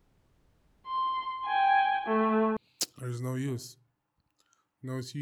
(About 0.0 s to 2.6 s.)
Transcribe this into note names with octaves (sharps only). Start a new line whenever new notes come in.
C6
G5 G#5
A3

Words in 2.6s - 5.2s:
There's no use. No,